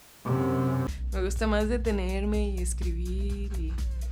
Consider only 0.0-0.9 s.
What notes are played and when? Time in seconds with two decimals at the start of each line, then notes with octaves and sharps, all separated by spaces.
0.25 F#2 C3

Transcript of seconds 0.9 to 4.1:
Me gusta más detenerme y escribir y